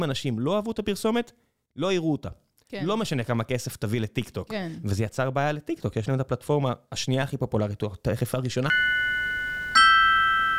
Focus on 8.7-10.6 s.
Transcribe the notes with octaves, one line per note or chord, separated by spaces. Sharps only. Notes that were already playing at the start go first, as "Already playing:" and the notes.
Already playing: F#6 A6 C7 F#7
E6 G6 B6 E7 G7